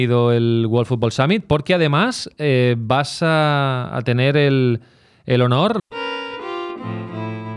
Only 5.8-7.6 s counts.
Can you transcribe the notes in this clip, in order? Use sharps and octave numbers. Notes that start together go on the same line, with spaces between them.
C#4 A#4 B4
F4 G4
A2 F3 C4
A2 E4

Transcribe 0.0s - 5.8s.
ido el World Football Summit porque además eh, vas a, tener el, honor